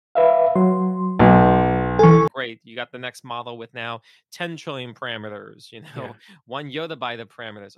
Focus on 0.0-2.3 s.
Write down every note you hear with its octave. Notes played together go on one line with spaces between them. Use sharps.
B4 E5 F5
F#3 C6
B1
E3 A4 G#5 C#6